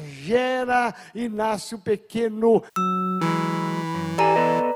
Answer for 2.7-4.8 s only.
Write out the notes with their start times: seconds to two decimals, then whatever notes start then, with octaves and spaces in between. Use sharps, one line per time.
2.76 F#3 E6
3.21 E3 F#3 G#3 B5
3.94 F#2
4.18 G4 A4 B4 D5 G#5 A#5
4.36 B3 A4 B4 D#5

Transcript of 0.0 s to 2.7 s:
gera e nasce o pequeno